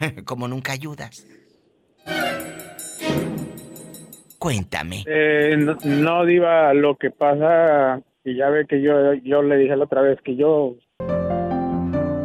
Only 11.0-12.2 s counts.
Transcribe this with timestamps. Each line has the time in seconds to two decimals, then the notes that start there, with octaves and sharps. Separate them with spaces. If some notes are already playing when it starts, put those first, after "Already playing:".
Already playing: F1 C5
11.08 F2 D5
11.30 F3 F5
11.51 C4 G5
11.72 F2
11.93 D3 D5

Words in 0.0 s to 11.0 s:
como nunca ayudas? Cuéntame. Eh, no, Diva, lo que pasa, y ya ve que yo, yo le dije la otra vez que yo